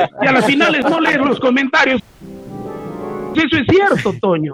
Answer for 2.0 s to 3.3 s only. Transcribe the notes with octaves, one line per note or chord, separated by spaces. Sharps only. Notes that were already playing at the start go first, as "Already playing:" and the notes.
E3 G3 C4
B2 D3 D#3 F#3 G#3 G4
G#4 A4 D5 E5
D#3 F#3 B3 F4 A#4
G#3 F#4 A4 C#5
A3 A#3 C#4 F#4 G#4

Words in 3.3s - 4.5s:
Eso es cierto, Toño.